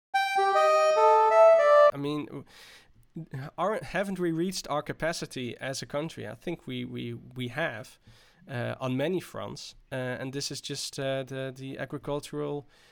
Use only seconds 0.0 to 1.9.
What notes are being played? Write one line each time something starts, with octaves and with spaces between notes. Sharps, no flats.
G5
G4
D#5
A4
E5
D5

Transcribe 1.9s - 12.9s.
I mean, are, haven't we reached our capacity as a country? I think we we we have on many fronts, and this is just the the agricultural